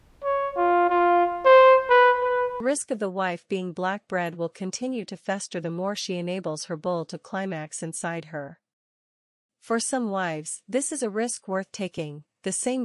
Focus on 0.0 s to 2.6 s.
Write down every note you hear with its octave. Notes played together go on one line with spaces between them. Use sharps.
C#5
F4
F4
C5
B4
B4